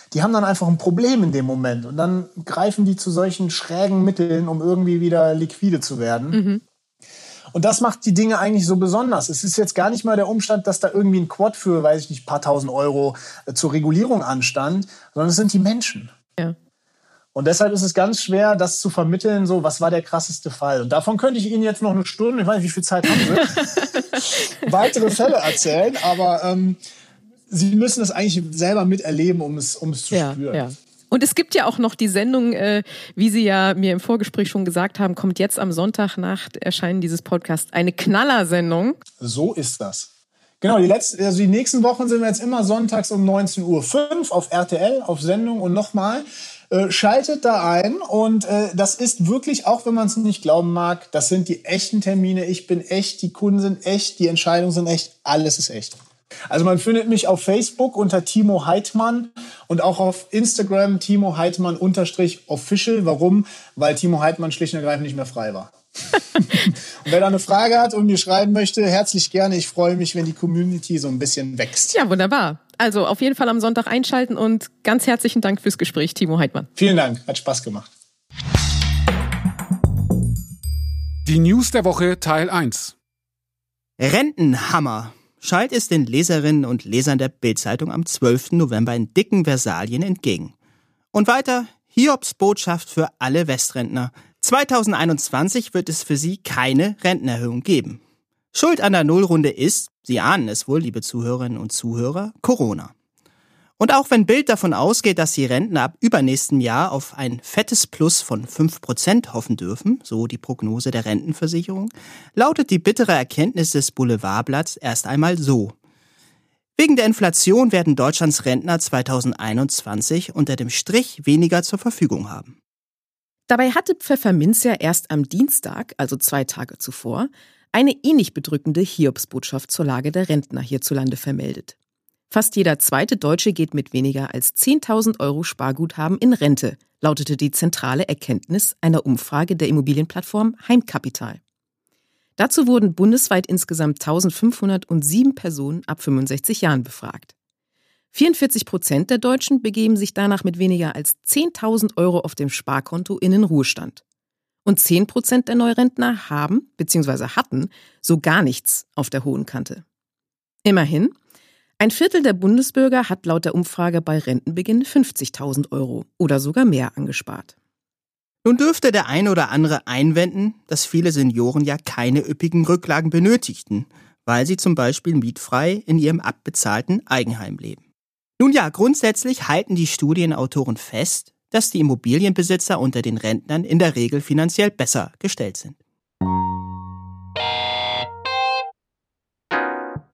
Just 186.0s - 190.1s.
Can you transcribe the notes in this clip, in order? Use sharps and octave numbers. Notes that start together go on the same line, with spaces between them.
F#2 A#5 C#6
A#4 D#5 F5 F#5
C5 G5
B3 C#4 D#4 F4 F#4 A#4